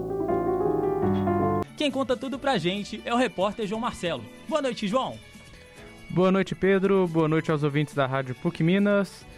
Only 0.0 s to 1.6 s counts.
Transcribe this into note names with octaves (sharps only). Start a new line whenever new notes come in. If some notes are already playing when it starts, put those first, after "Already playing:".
Already playing: A1 F#4
G4
E4
A1 F4
F#4
G#4
D#3 G4
G4
G2 F#4
F4
D3 F4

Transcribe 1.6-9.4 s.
Quem conta tudo pra gente é o repórter João Marcelo. Boa noite, João. Boa noite, Pedro. Boa noite aos ouvintes da Rádio PUC Minas.